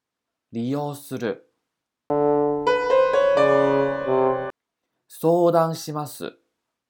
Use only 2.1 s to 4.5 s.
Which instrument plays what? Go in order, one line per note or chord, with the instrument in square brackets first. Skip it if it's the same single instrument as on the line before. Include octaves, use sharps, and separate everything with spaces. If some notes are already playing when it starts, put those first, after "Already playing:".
Already playing: [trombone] D3
[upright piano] B4
C5
C#5
[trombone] C#3 [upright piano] D5
[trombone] C3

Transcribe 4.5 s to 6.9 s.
相談します。